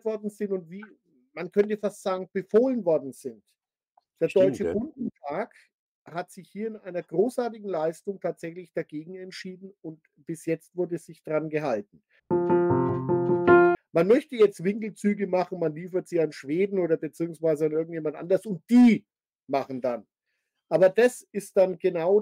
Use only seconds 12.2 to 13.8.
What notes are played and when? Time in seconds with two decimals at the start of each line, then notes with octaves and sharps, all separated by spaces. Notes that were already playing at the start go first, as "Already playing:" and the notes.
12.31 F3
12.49 F3
12.70 C3
12.89 C3
13.09 F3
13.29 F3
13.47 F3 F4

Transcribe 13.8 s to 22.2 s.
Man möchte jetzt Winkelzüge machen, man liefert sie an Schweden oder beziehungsweise an irgendjemand anders und die machen dann aber das ist dann genau